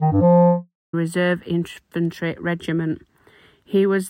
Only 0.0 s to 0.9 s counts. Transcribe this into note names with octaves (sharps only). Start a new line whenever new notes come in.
D#3
G2
F3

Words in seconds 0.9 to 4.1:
reserve infantry regiment. He was